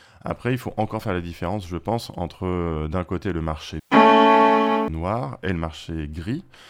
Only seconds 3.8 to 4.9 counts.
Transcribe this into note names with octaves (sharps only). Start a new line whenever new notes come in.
A3 C#4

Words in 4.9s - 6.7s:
noir et le marché gris.